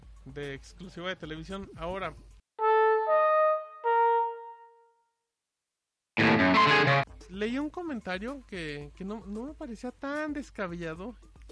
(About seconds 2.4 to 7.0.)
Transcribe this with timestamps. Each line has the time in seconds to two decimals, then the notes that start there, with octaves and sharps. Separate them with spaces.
2.61 A4
3.08 D#5
3.84 A#4
6.18 D#2 A2
6.39 F#2
6.54 A3 C6
6.67 D3 G#4
6.87 C#3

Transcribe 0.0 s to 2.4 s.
de exclusiva de televisión. Ahora,